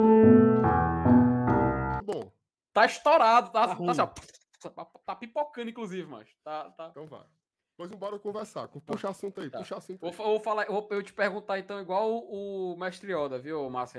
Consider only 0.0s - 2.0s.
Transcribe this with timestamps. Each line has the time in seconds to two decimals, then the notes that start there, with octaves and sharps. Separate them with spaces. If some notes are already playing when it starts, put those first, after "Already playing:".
Already playing: A3
0.23 B2
0.64 E2
1.05 B2
1.47 C2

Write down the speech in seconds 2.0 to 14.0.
bom? Tá estourado, tá, tá, tá, assim, ó, tá pipocando, inclusive, mas. Tá, tá. Então vai. Pois embora conversar. Puxa assunto aí, tá. puxa assunto aí. Vou, vou, falar, vou eu te perguntar então, igual o, o mestre Oda, viu, Márcio